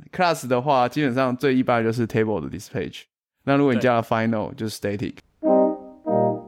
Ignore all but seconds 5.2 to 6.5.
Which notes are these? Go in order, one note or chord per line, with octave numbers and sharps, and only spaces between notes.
G3 C4 D#4
A#2 G3 A#3 D#4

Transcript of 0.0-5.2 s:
class 的话，基本上最一般就是 table 的 dispatch。那如果你加了 final，就是 static。